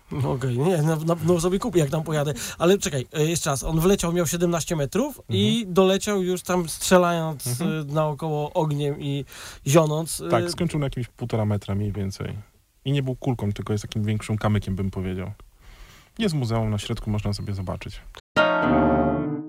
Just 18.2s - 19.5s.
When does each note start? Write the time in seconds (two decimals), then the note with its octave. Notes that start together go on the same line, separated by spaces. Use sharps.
18.36 F3 A3 C#4 D#4
18.62 D#2 B2 D3 D#3